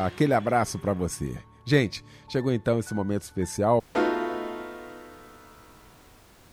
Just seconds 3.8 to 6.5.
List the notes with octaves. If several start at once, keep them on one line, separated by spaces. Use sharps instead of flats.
A3 B3 D#4 F4 F#4 F5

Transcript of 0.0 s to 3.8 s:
Aquele abraço para você. Gente, chegou então esse momento especial.